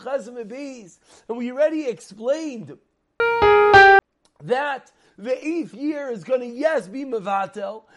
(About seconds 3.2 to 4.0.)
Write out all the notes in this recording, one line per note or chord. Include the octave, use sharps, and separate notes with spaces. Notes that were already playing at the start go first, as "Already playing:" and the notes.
Already playing: A#4
G#4
G4